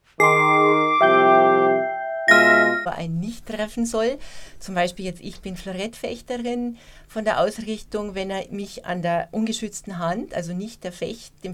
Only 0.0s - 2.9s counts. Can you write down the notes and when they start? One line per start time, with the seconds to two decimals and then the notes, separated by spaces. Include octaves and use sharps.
0.20 D#3 G#4 C6 D6 C7
1.01 C2 F3 G4 E5 G5 G6
2.28 B2 G#3 F4 E5 F6 A#6